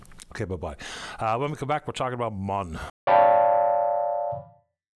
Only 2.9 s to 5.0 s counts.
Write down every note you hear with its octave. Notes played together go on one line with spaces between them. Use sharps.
C#5 D5 F5 G5 A5 B5